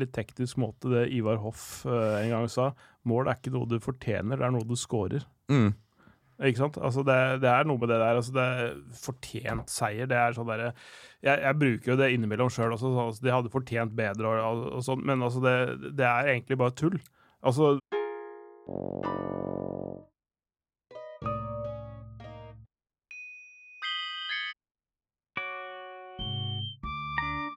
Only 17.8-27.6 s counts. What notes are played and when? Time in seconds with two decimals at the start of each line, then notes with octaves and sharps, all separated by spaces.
17.92 F4 G#4 A#4
18.68 F#1
19.03 D4 D#4 B5
20.91 B4 D#5
21.22 C2 A2 A#3 C#5 D5 D#6
21.64 C#4
22.20 A#3 D#4
23.11 D#7
23.82 D#6 G6 B6 C7 F#7 G7
24.29 G#6 A6 C7 C#7
25.37 F#4 C#5 D6
26.19 G#2 C3 G7
26.83 D2 D6
27.18 D4 A#5